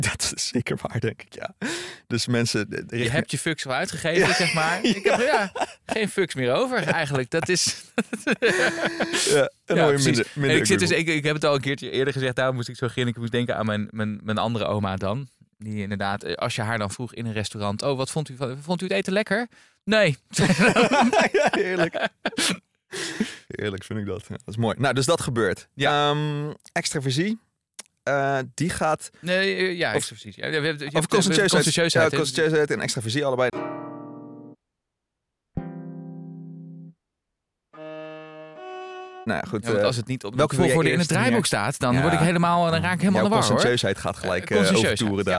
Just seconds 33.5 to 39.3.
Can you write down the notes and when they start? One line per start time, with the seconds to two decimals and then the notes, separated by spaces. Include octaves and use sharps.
33.53 B2 D3 E3 A#3
35.57 E3 F3 G3 C4
37.75 D#3
38.59 F#4